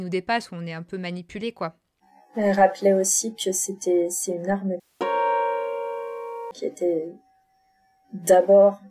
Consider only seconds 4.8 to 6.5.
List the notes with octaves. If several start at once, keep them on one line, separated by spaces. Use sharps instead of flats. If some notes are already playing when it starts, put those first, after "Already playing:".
A#4 C5 C#5